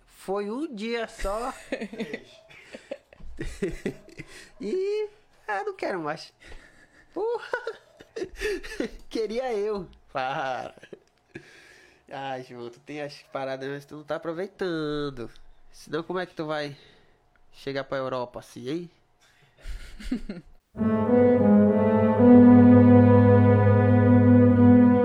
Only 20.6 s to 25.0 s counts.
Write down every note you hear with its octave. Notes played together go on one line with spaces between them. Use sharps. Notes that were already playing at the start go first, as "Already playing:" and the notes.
G#2 A3
B3
G#3
A3
B3
G#2 B3